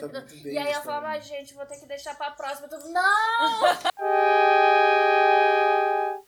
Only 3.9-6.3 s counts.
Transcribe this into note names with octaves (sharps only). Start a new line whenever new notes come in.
G4 G#4 D#5 G5 G#5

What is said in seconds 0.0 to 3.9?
bem E aí ela falava, ai gente, vou ter que deixar pra próxima. Eu tô, não,